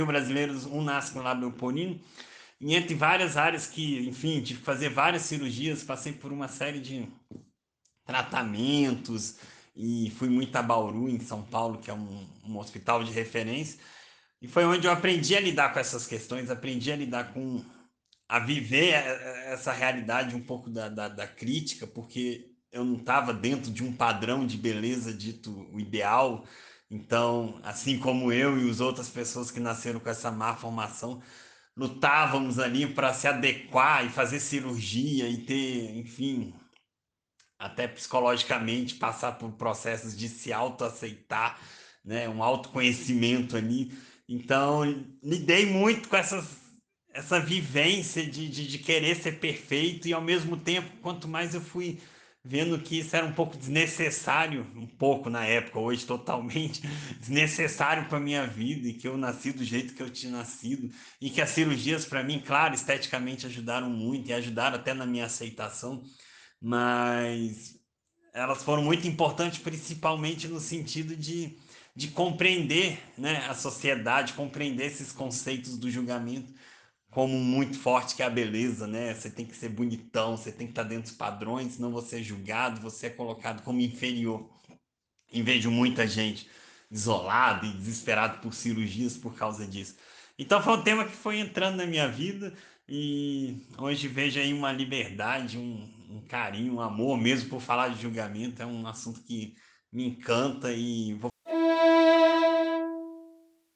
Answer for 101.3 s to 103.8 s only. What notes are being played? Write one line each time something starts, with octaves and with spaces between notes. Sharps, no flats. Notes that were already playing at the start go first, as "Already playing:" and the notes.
E4